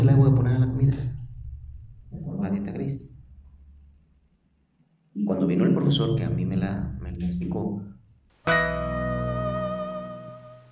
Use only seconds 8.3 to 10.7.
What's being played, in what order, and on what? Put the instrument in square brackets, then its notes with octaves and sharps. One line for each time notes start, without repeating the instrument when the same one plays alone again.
[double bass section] B1 [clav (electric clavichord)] E3 E4 [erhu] D#5 [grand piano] D#6 F#6 A#6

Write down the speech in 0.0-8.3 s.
la debo de poner a la comida. La dieta gris. Cuando vino el profesor que a mí me la, me la explicó,